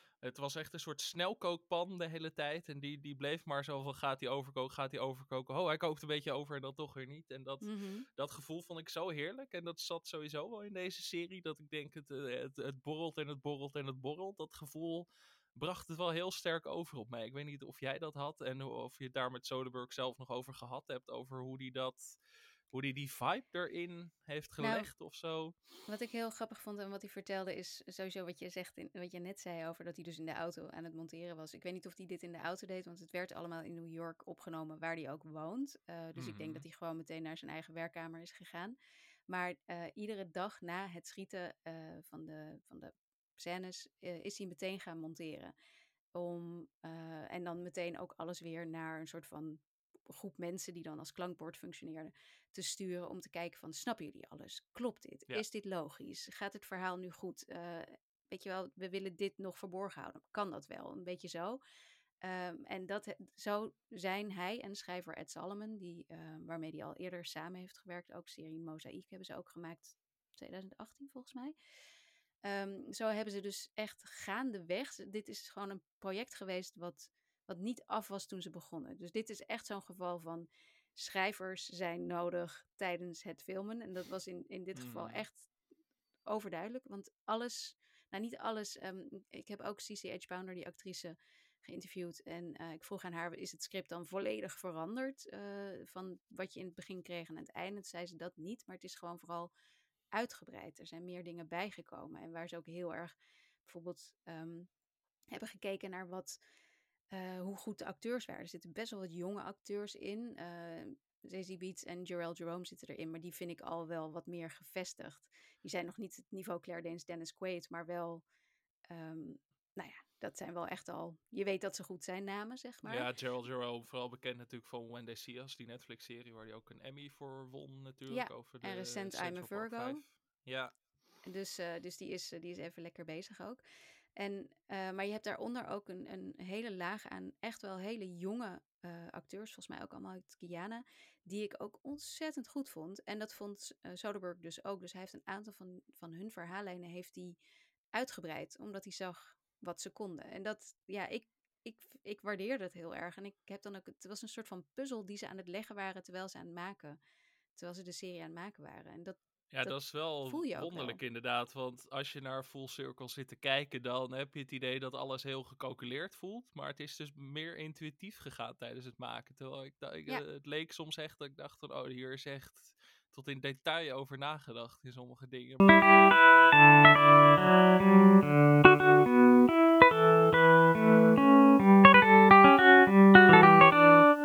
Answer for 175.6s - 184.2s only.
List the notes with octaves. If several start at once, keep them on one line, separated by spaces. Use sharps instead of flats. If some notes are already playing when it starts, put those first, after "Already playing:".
Already playing: G3
E4
G4
E4 B4
D3 A5
E5
E4 D5
F#3
G3
D3
D3 F#4
F#4
B3
E4
B4
E3 A4
E3 B4
A3
C#4
G3
C#5
B4
G3 A4
G4
C#4
F#4
G3
F#4
E3 A4
G4
C#5
D4 D5